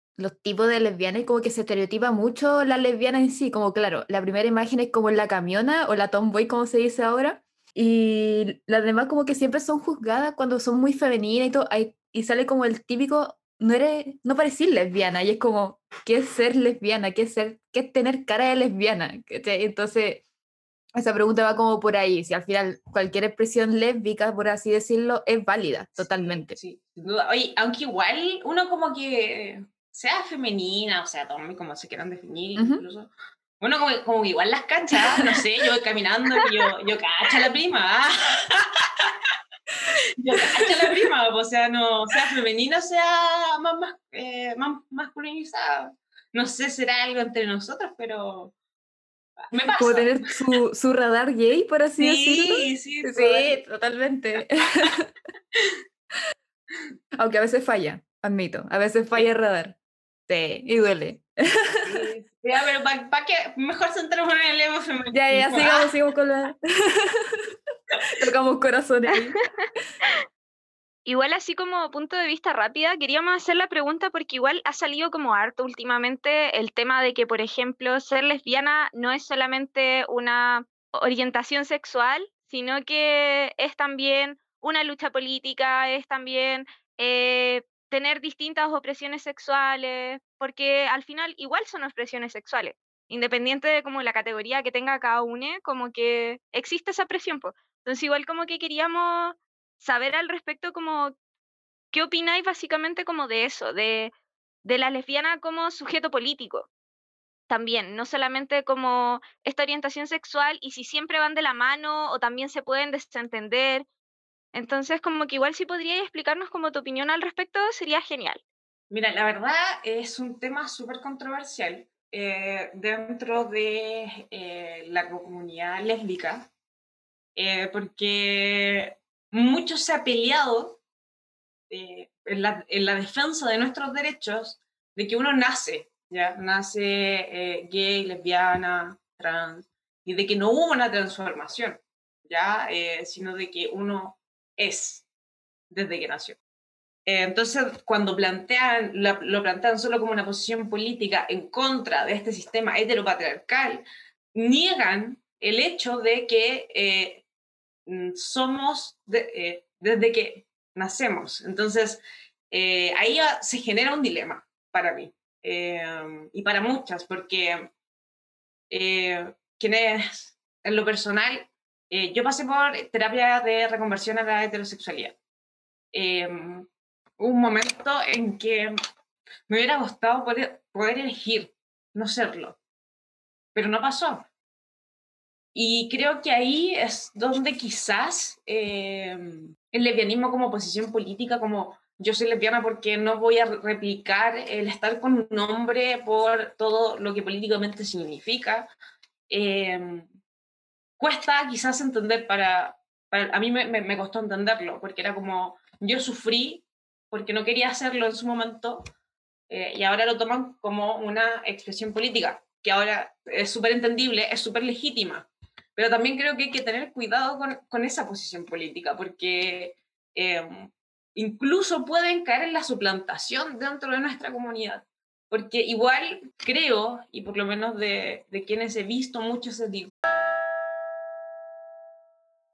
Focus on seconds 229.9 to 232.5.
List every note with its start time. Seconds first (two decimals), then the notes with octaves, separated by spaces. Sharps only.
230.04 E5 G5 A#5 E6 G6 G#6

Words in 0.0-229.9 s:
los tipos de lesbianas y como que se estereotipa mucho la lesbiana en sí, como claro, la primera imagen es como la camiona o la tomboy como se dice ahora, y las demás como que siempre son juzgadas cuando son muy femeninas y todo, y sale como el típico, no eres, no parecís lesbiana, y es como, ¿qué es ser lesbiana? ¿Qué es, ser, qué es tener cara de lesbiana? Entonces esa pregunta va como por ahí, si al final cualquier expresión lésbica, por así decirlo, es válida, totalmente. Sí. Oye, aunque igual uno como que sea femenina, o sea, tomen como se quieran definir, incluso. Uno como, como igual las cachas, no sé, yo caminando yo, yo cacho a la prima. yo cacho a la prima, o sea, no, sea femenina, sea más, más, eh, más masculinizada. No sé, será algo entre nosotros, pero me pasa. Como tener su, su, radar gay, por así decirlo. Sí, sí, sí, totalmente. Aunque a veces falla, admito. A veces falla el radar. Sí, y duele. Sí, a ver, ¿para qué? Mejor centramos en el emo femenino. Ya, ya, sigamos, sigamos con la... Tocamos corazones. Igual así como punto de vista rápida, queríamos hacer la pregunta porque igual ha salido como harto últimamente el tema de que, por ejemplo, ser lesbiana no es solamente una orientación sexual, sino que es también una lucha política, es también eh, tener distintas opresiones sexuales, porque al final igual son opresiones sexuales, independiente de como la categoría que tenga cada uno, como que existe esa presión. Entonces igual como que queríamos saber al respecto como, ¿qué opináis básicamente como de eso, de, de la lesbiana como sujeto político? También, no solamente como esta orientación sexual y si siempre van de la mano o también se pueden desentender. Entonces, como que igual si podríais explicarnos como tu opinión al respecto, sería genial. Mira, la verdad es un tema súper controversial eh, dentro de eh, la comunidad lésbica, eh, porque mucho se ha peleado eh, en, la, en, la, defensa de nuestros derechos de que uno nace, ¿ya? Nace eh, gay, lesbiana, trans, y de que no hubo una transformación, ¿ya? Eh, sino de que uno es desde que nació. entonces, cuando plantean, lo, lo plantean solo como una posición política en contra de este sistema heteropatriarcal, niegan el hecho de que Mm, somos eh, desde que nacemos. Entonces, eh, ahí se genera un dilema para mí em, y para muchas, porque eh, quienes, en lo personal, yo pasé por terapia de reconversión a la heterosexualidad. Em, un momento en que me hubiera gustado poder, poder elegir no serlo, pero no pasó. Y creo que ahí es donde quizás eh, el lesbianismo como posición política, como yo soy lesbiana porque no voy a replicar el estar con un hombre por todo lo que políticamente significa, eh, cuesta quizás entender para, a mí me, me, costó entenderlo, porque era como, yo sufrí porque no quería hacerlo en su momento eh, y ahora lo toman como una expresión política, que ahora es súper entendible, es súper legítima pero también creo que hay que tener cuidado con, con esa posición política, porque eh, incluso pueden caer en la suplantación dentro de nuestra comunidad. porque igual creo, y por lo menos de, de quienes he visto mucho ese